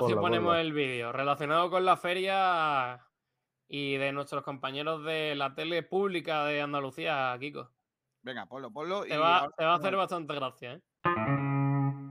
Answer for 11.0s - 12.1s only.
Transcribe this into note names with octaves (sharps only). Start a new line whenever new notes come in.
F3
A2
C#3
C#3